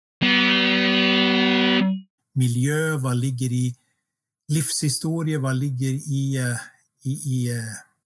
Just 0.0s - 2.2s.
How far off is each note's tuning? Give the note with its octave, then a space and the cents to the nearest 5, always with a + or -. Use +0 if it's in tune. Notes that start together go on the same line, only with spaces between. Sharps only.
G3 -45 B3 +0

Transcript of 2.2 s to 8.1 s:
miljø, hva ligger i livshistorie, hva ligger i, eh, i, i uh,